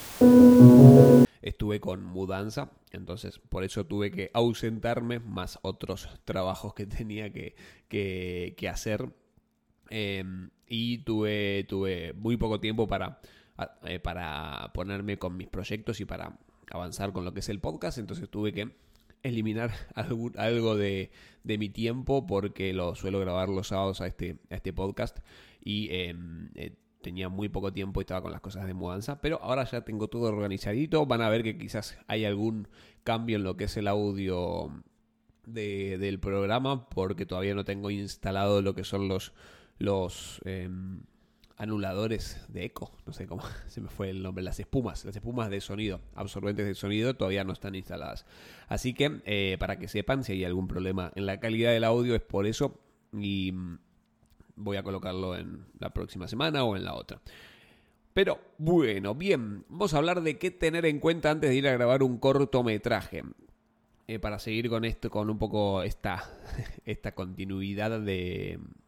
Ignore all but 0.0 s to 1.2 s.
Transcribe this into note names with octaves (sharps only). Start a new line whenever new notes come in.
B3
B3
B2
C#3
B3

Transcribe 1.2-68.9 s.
estuve con mudanza, entonces por eso tuve que ausentarme, más otros trabajos que tenía que, que, hacer. Em, y tuve, tuve muy poco tiempo para, eh, para ponerme con mis proyectos y para avanzar con lo que es el podcast, entonces tuve que eliminar algo de, mi tiempo porque lo suelo grabar los sábados a este, a este podcast. Y em, eh, tenía muy poco tiempo y estaba con las cosas de mudanza, pero ahora ya tengo todo organizadito, van a ver que quizás hay algún cambio en lo que es el audio del programa porque todavía no tengo instalado lo que son los... los em, anuladores de eco, no sé cómo se me fue el nombre, las espumas, las espumas de sonido, absorbentes de sonido todavía no están instaladas. Así que eh, para que sepan si hay algún problema en la calidad del audio es por eso y mm, voy a colocarlo en la próxima semana o en la otra. Pero bueno, bien, vamos a hablar de qué tener en cuenta antes de ir a grabar un cortometraje. Eh, para seguir con esto, con un poco esta, esta continuidad de,